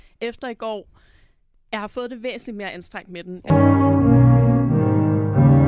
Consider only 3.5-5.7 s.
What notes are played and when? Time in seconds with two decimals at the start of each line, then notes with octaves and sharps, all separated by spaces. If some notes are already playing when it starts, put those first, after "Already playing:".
Already playing: G2 D#3 G3 C#4
3.98 B1 B2 A#3 C#4
4.66 G#2 D#3 G3
5.32 D#2 C#3 G3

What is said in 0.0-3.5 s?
efter i går, jeg har fået det væsentligt mere anstrengt med den, ja.